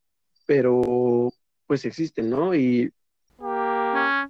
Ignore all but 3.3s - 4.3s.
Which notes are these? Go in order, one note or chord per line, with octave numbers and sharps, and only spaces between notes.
A#3 G4
C#4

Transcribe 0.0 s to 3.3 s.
pero pues existen, ¿no? Y,